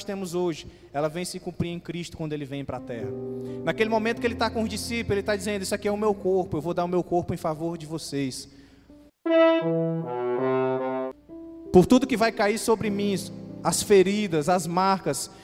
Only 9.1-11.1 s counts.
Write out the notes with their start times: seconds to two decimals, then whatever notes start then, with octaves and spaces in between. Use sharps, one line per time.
9.26 E4
9.62 E3
10.03 B2
10.38 C3
10.79 C3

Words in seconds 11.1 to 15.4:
Por tudo que vai cair sobre mim, as feridas, as marcas.